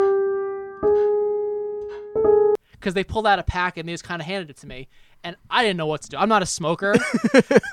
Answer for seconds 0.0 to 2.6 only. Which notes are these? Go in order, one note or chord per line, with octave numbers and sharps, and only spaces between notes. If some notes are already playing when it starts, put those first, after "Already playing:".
Already playing: G4
G#4
A4
G#4